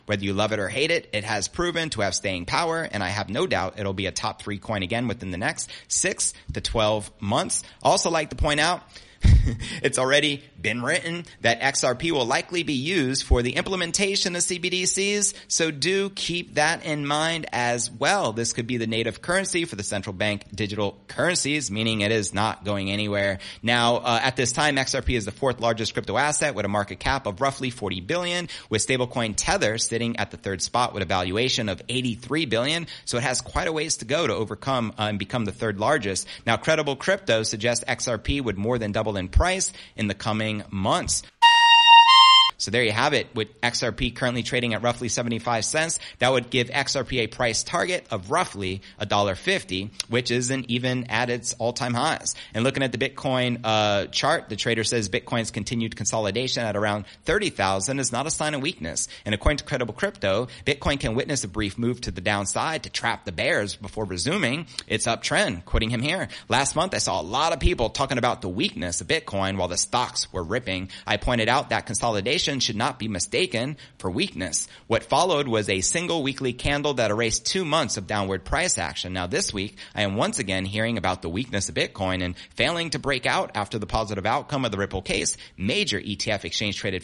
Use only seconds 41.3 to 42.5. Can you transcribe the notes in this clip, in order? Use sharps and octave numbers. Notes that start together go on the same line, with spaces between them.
A#5
C6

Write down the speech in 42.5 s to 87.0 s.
So there you have it with XRP currently trading at roughly 75 cents. That would give XRP a price target of roughly $1.50, which isn't even at its all-time highs. And looking at the Bitcoin uh, chart, the trader says Bitcoin's continued consolidation at around 30,000 is not a sign of weakness. And according to Credible Crypto, Bitcoin can witness a brief move to the downside to trap the bears before resuming its uptrend. Quoting him here, last month I saw a lot of people talking about the weakness of Bitcoin while the stocks were ripping. I pointed out that consolidation should not be mistaken for weakness. What followed was a single weekly candle that erased two months of downward price action. Now this week, I am once again hearing about the weakness of Bitcoin and failing to break out after the positive outcome of the Ripple case, major ETF exchange traded